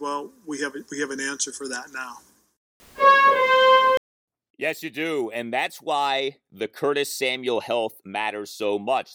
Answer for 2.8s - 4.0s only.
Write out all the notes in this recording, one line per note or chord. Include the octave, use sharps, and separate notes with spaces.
C#5
C5